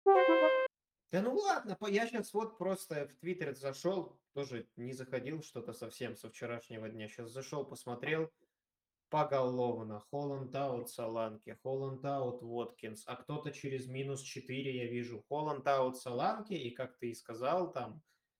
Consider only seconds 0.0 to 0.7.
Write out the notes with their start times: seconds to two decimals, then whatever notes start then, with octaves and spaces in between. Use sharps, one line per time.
0.06 G4
0.15 F#4 C5
0.28 E4
0.41 D#4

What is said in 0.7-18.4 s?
Да ну ладно, я сейчас вот просто в Твиттер зашел, тоже не заходил что-то совсем со вчерашнего дня. Сейчас зашел, посмотрел поголовно. Холланд out Саланки, Холланд out Воткинс, а кто-то через минус 4 я вижу. Холланд out Саланки, и как ты и сказал, там